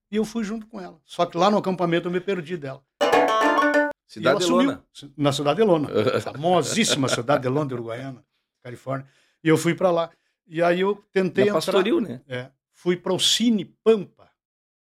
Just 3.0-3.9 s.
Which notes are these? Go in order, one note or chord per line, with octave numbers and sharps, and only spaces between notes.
E3 C4 D5
B2 D3 E3 C#4
A3
A3 D4 D#4 F4
D4 C#6
D4